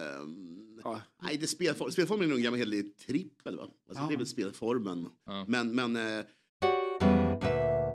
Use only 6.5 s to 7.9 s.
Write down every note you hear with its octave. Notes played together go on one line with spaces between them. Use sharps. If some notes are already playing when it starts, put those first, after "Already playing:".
F#4 G4 C#5 D5 F#5
F2 E3 G3 G#3 B3 C#4
D2 A#2 B4 E5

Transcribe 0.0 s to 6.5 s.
Ehm, Nej, det spelform, spelformen är nog en gammal hederlig trippel va? Alltså, Ja. Det är väl spelformen. Ja. Men, men eh,